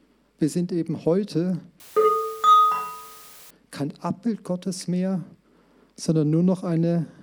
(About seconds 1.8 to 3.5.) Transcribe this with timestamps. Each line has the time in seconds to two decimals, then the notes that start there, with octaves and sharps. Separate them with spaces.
1.96 A4
2.44 D#6
2.72 B5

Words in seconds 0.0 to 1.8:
Wir sind eben heute